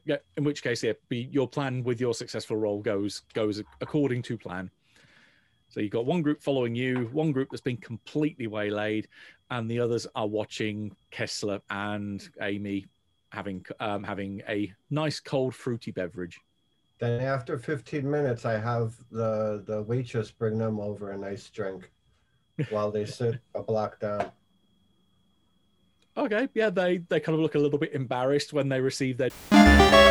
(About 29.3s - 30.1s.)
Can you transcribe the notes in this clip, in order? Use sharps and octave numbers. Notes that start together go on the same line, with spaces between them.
G#3 D4 F5
C#2 A6
G4 G5
C#5 E5 C#6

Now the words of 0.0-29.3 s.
Yeah. In which case, yeah, be, your plan with your successful role goes goes according to plan. So you've got one group following you, one group that's been completely waylaid, and the others are watching Kessler and Amy having um, having a nice cold fruity beverage. Then after 15 minutes, I have the the waitress bring them over a nice drink while they sit a block down. Okay, yeah, they they kind of look a little bit embarrassed when they receive their